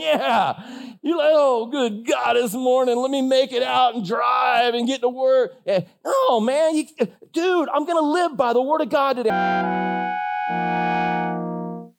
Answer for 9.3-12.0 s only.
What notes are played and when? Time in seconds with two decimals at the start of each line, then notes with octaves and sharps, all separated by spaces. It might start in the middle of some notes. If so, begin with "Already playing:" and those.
Already playing: F#3 B3 E4 F5 G5
9.63 F#5 G#5
10.49 F3 A#3 D#4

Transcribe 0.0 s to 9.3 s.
Yeah. You're like, oh, good God, it's morning. Let me make it out and drive and get to work. No, man, you, dude, I'm going to live by the word of God today.